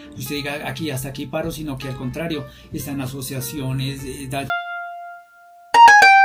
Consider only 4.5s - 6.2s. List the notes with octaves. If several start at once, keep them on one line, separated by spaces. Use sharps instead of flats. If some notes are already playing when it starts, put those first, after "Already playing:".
Already playing: F5
A#5
G#5
G5